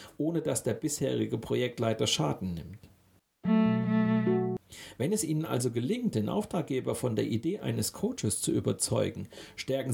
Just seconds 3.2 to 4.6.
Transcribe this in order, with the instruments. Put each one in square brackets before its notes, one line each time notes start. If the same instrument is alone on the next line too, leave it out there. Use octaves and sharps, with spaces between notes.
[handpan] F#3 [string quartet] A3
[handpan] B2
[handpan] F#3 [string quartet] A3
[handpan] B2
F#4